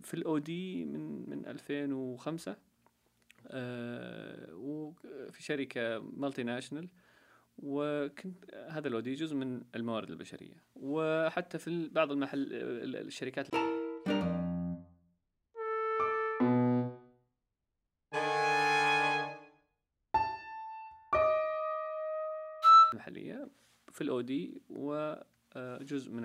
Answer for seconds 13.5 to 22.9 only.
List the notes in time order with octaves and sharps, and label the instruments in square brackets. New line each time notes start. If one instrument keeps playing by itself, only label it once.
[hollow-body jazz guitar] E4 A#4 A5
G3 D4 A#4
F2
[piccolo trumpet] A4
[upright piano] D6
B2
[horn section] D3 D#3 G#5
[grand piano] A5
D#5 D6
[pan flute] E6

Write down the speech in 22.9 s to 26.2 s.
المحلية في ال OD وجزء من